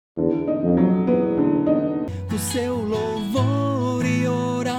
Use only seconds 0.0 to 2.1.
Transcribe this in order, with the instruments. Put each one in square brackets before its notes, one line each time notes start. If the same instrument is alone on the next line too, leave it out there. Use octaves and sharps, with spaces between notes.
[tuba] E2 [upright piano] D3
[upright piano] D#4
[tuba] F2
[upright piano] F#3
[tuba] E2 [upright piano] B3
[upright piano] D3
D#4